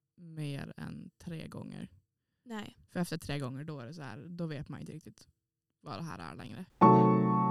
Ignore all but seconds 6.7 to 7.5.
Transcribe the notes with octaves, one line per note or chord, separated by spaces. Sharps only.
C3 D#3 F#3 A3 A5 C#6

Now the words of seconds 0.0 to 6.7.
mer än tre gånger. Nej, För efter tre gånger då är det så här, då vet man inte riktigt vad det här är längre.